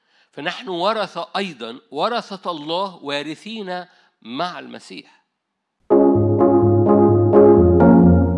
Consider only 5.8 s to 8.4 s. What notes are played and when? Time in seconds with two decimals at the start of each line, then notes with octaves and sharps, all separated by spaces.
5.90 G#3 C#4 F4 G#4
6.15 G#2
6.38 G#3 C#4 F4 G#4
6.62 G#2
6.86 G#3 C#4 F4 G#4
7.09 G#2
7.33 G#3 C#4 F4 G#4
7.57 F2
7.80 F3 A#3 C#4 A#4
8.04 F2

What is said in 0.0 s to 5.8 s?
فنحن ورثة أيضا ورثة الله وارثين مع المسيح.